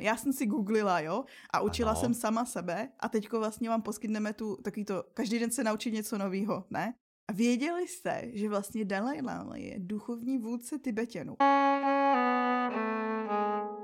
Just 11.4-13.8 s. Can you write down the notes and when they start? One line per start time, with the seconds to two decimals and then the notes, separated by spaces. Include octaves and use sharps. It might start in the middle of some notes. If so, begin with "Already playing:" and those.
Already playing: C#4
11.85 C#4
12.14 B3
12.71 A3
13.28 G#3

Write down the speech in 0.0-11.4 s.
Já jsem si googlila, jo, a učila ano. jsem sama sebe a teďko vlastně vám poskytneme tu, takový to, každý den se naučit něco nového, ne? A věděli jste, že vlastně Dalai Lama je duchovní vůdce Tibetanů.